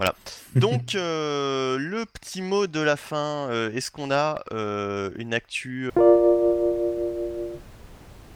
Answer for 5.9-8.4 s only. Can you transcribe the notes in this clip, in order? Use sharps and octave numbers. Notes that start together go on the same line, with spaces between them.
F4 A#4 D5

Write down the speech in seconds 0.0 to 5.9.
Voilà. Donc, euh, le petit mot de la fin, euh, est-ce qu'on a euh, une actu